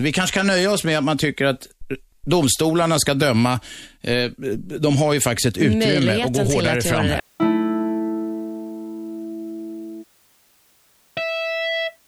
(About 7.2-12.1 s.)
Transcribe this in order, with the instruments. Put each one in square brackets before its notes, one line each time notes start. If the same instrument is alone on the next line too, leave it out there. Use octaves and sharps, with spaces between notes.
[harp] A3 E4
[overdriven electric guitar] E5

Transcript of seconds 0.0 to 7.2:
Vi kanske kan nöja oss med att man tycker att domstolarna ska döma. Eh, De har ju faktiskt ett utrymme att gå hårdare fram här.